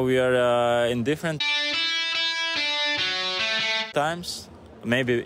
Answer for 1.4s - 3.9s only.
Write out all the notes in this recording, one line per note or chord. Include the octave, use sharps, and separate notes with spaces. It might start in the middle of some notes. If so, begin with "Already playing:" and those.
Already playing: D4
E4
E4
D4
F#3
A3
A3